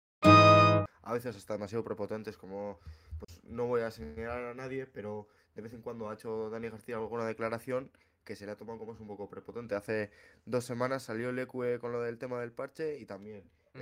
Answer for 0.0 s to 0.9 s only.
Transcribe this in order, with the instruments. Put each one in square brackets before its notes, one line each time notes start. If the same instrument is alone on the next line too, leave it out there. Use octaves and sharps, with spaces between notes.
[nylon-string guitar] G#2 E3 D#4 [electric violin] D#5 D#6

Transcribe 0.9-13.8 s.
a veces hasta demasiado prepotentes como pues no voy a señalar a nadie pero de vez en cuando ha hecho Dani García alguna declaración que se le ha tomado como es un poco prepotente hace dos semanas salió Leque con lo del tema del parche y también uh -huh.